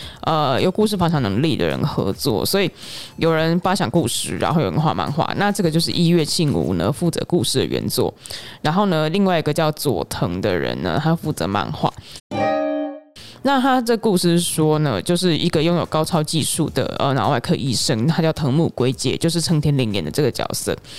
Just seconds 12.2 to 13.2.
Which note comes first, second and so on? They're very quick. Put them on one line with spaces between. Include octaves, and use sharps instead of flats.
D4 G5 C#5 D#5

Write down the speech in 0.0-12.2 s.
呃有故事发想能力的人合作。所以有人发想故事，然后有人画漫画。那这个就是一月庆武呢负责故事的原作，然后呢另外一个叫佐藤的人呢，他负责漫画。